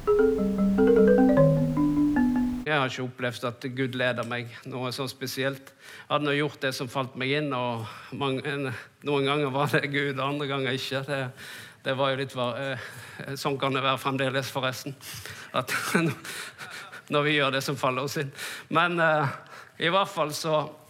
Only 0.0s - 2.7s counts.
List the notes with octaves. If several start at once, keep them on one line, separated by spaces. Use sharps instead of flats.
G#4
C4 A4
G3
G3
C4 A4
A#4
G3 A4
B4
C4
D5
D#3 C#5
B3
D4
D4
B3
B3